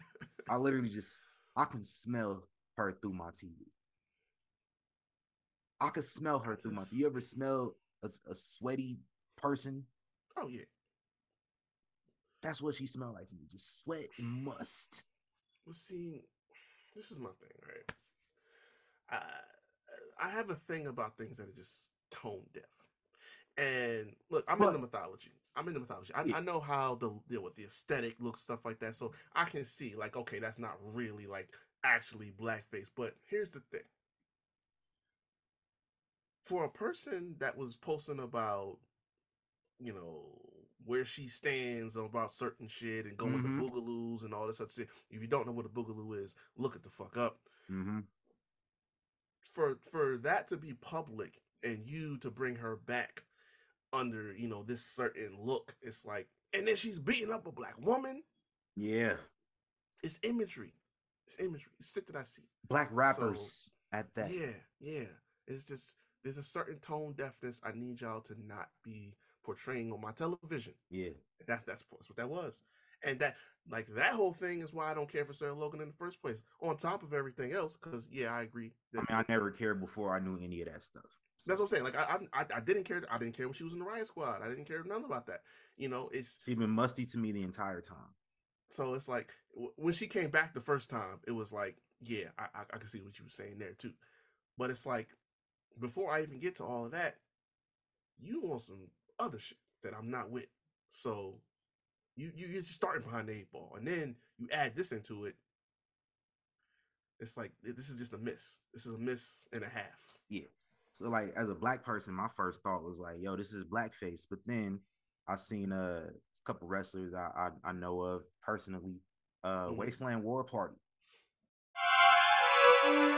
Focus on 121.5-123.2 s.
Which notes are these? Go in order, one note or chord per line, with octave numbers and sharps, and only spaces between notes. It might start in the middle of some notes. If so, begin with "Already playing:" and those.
F5 G5 C6 C#6 E6 F#6
G#5 G6 A6
B4 C#5 D6 E6
D4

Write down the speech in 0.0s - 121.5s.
I literally just I can smell her through my TV. I could smell her through my. You ever smell a, a sweaty person? oh yeah. That's what she smelled like to me. Just sweat and must. Well, see, this is my thing, right? I I have a thing about things that are just tone deaf. And look, I'm But- the mythology. I'm in the mythology. I, Yeah. I know how the deal with the aesthetic looks, stuff like that. So I can see, like, okay, that's not really like actually blackface. But here's the thing: for a person that was posting about, you know, where she stands about certain shit and going Mhm. to boogaloos and all this other shit. If you don't know what a boogaloo is, look it the fuck up Mm-hmm. for for that to be public and you to bring her back under you know this certain look it's like and then she's beating up a black woman Yeah. it's imagery it's imagery it's shit that i see Black rappers at that. yeah yeah it's just there's a certain tone deafness i need y'all to not be portraying on my television Yeah. that's that's, that's what that was and that like that whole thing is why i don't care for sarah logan in the first place on top of everything else because yeah i agree I mean, I never cared before I knew any of that stuff. That's what I'm saying. Like I, I, I didn't care. I didn't care when she was in the Riot Squad. I didn't care nothing about that. You know, it's She's been musty to me the entire time. so it's like when she came back the first time, it was like, yeah, I, I, I can see what you were saying there too. But it's like before I even get to all of that, you want some other shit that I'm not with. So You you you're starting behind the eight ball, and then you add this into it. It's like this is just a miss. This is a miss and a half. Yeah. So like as a black person, my first thought was like, yo, this is blackface. But then I seen a couple wrestlers I, I, I know of personally. Uh Mhm. Wasteland War Party.